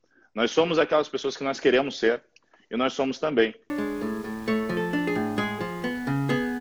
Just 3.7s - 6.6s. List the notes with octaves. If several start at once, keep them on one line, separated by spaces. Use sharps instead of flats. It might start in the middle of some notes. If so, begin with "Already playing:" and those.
Already playing: D4 C#5
G#3
A2
A2
A3 C#5
F3
A4
D4
G#4
A2
G#3 G#4
F3
B3
C#3
B3 G#4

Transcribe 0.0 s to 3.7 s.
Nós somos aquelas pessoas que nós queremos ser e nós somos também